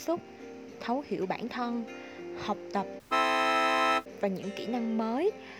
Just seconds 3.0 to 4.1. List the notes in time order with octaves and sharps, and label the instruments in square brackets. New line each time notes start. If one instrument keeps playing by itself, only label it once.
[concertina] C4 E4 A4 C6 D#6 E6